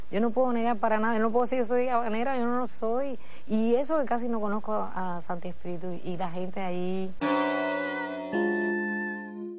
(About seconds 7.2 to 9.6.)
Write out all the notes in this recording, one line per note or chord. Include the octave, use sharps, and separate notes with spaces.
F#2 D4 B4 C5
G#3 F4 A5